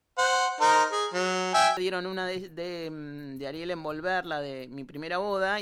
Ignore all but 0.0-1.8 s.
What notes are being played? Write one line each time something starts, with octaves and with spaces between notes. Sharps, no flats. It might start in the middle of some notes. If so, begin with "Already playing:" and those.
C5 F#5
D#4 A#4 C5
G#4
F#3
E5 G5 G#5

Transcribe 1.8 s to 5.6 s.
dieron una de, de, Ariel Envolver, la de mi primera boda,